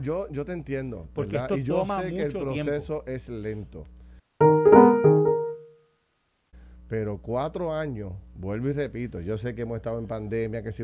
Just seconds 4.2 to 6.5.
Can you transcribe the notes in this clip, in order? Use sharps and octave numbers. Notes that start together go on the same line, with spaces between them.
D#3 A#4
G#4
G#3 B3 A#4
D#3 G#4
A#4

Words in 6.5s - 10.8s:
Pero cuatro años, vuelvo y repito, yo sé que hemos estado en pandemia, que si